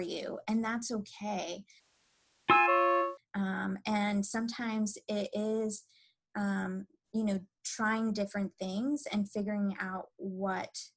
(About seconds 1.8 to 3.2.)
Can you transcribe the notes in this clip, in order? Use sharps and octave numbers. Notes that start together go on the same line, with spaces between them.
F4 G#5 E6
C#5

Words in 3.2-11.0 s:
Um, and sometimes it is, um, you know, trying different things and figuring out what